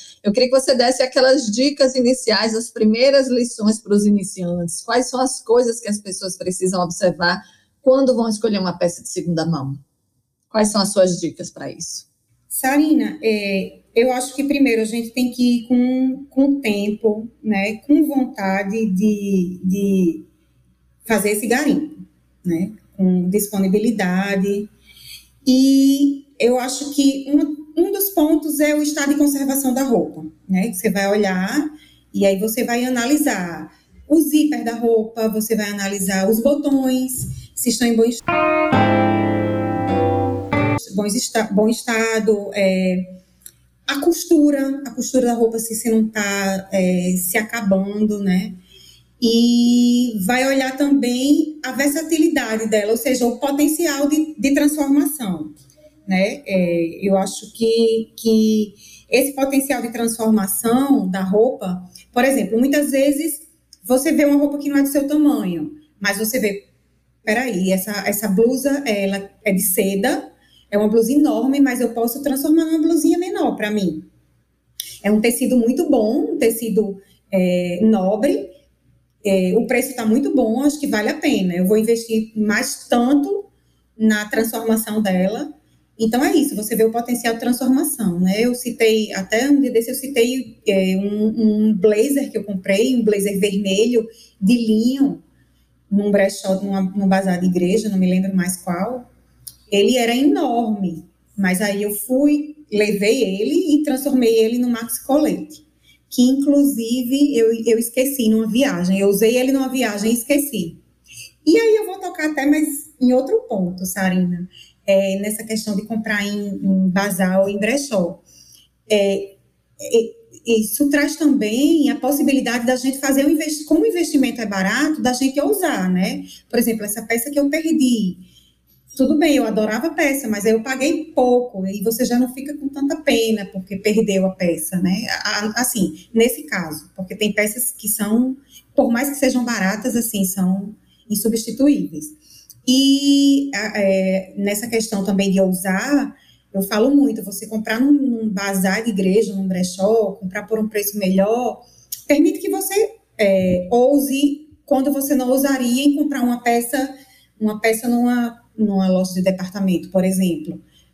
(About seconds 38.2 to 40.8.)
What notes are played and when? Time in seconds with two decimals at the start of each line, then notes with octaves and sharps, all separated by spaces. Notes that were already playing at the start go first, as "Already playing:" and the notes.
38.28 D#4 F4
38.72 G#2 F3 C4 D4 E4 A4
39.87 G2 F4 C#5
40.53 A2 C3 D4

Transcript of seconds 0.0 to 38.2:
eu queria que você desse aquelas dicas iniciais, as primeiras lições para os iniciantes. Quais são as coisas que as pessoas precisam observar quando vão escolher uma peça de segunda mão? Quais são as suas dicas para isso? Sarina, é, eu acho que primeiro a gente tem que ir com, com tempo, né, com vontade de, de fazer esse garimpo, né? Com disponibilidade. E eu acho que um, um dos pontos é o estado de conservação da roupa, né? Você vai olhar e aí você vai analisar o zíper da roupa, você vai analisar os botões, se estão em bom,